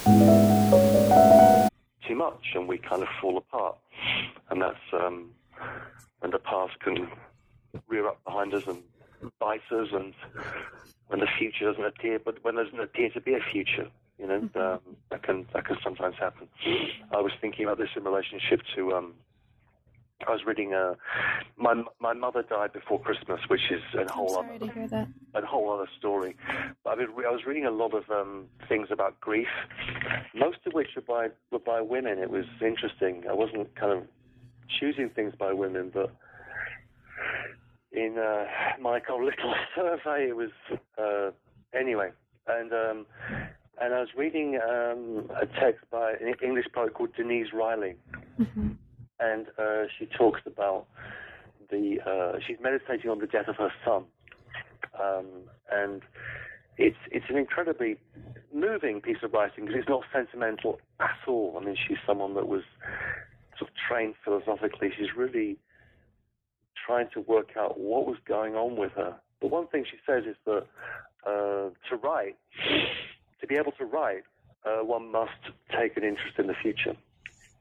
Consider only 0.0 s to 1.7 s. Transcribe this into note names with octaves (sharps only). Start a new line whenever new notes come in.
G#2 G#3 B3 E4 F#5
D5
E5
F#5
C#5
D5
F#5
E5
E5
F#5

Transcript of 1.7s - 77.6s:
too much, and we kind of fall apart. And that's um, and the past can rear up behind us and bite us, and when the future doesn't appear, but when there doesn't appear to be a future, you know, mm-hmm. um, that can that can sometimes happen. I was thinking about this in relationship to. Um, I was reading. Uh, my my mother died before Christmas, which is a whole other a whole other story. But I, mean, I was reading a lot of um, things about grief, most of which were by were by women. It was interesting. I wasn't kind of choosing things by women, but in uh, my little survey. It was uh, anyway, and um, and I was reading um, a text by an English poet called Denise Riley, mm-hmm. and uh, she talks about the uh, she's meditating on the death of her son, um, and it's it's an incredibly moving piece of writing because it's not sentimental at all. I mean, she's someone that was sort of trained philosophically. She's really trying to work out what was going on with her. But one thing she says is that uh, to write, to be able to write, uh, one must take an interest in the future.